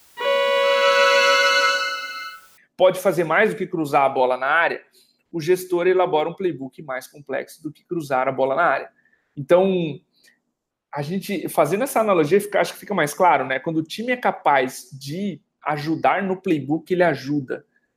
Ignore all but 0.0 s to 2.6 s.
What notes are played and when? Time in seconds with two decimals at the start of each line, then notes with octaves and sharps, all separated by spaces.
0.19 B4 C#5
0.63 E6 F#6 C7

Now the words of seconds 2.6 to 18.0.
pode fazer mais do que cruzar a bola na área, o gestor elabora um playbook mais complexo do que cruzar a bola na área. Então, a gente fazendo essa analogia, acho que fica mais claro, né? Quando o time é capaz de ajudar no playbook, ele ajuda.